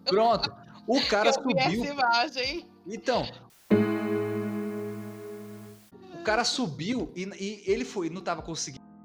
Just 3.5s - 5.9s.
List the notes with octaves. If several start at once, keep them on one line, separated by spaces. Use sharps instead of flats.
A2 G#3